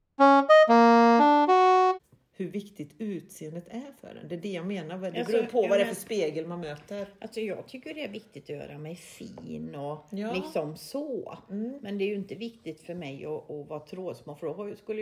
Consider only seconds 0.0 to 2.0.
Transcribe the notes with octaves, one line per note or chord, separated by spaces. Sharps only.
C#4
D#5
A#3
D4
F#4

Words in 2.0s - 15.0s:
hur viktigt utseendet är för en. Det är det jag menar. Det Alltså, beror på vad det är för spegel man möter. Alltså jag tycker det är viktigt att göra mig fin och Ja. liksom så. Men det är ju inte viktigt för mig att, att vara trådsmal för då skulle